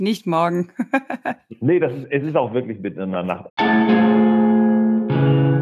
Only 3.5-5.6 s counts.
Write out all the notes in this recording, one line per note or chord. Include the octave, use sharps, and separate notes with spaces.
A3 E4 G#4 F#5 A5
A3 F4 G#4 C5
C#3 E3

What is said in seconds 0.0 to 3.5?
nicht morgen. nee, das ist, es ist auch wirklich mitten in der Nacht.